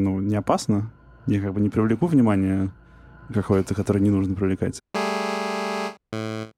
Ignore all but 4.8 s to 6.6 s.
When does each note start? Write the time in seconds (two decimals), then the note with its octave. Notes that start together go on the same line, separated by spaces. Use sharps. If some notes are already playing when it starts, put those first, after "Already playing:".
4.94 G3 A3 G#4
6.13 A2